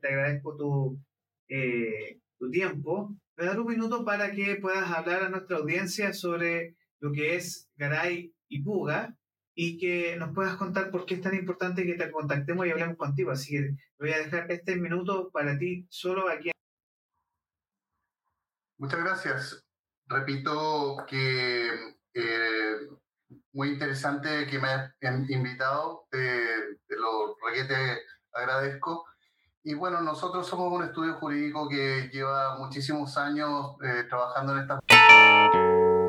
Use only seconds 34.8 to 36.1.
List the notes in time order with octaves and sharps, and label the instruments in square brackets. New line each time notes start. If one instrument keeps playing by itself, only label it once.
[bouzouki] A4 A#5 [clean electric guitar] B4
[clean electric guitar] G#2 C#4 D5
F#2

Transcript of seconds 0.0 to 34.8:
Te agradezco tu, eh, tu tiempo. Voy a dar un minuto para que puedas hablar a nuestra audiencia sobre lo que es Garay y Puga y que nos puedas contar por qué es tan importante que te contactemos y hablemos contigo. Así que voy a dejar este minuto para ti solo aquí. Muchas gracias. Repito que eh, muy interesante que me hayan invitado, te, lo requete agradezco. Y bueno, nosotros somos un estudio jurídico que lleva muchísimos años eh, trabajando en estas